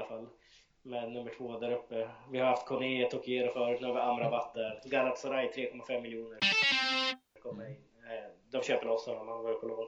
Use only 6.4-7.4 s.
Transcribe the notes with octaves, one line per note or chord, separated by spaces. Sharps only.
G3
A4
C#4
C4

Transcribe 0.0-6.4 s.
fall med nummer två där uppe. Vi har haft Kone, Tokiero förut, nu har vi Amrabat där. Galatasaray 3,5 miljoner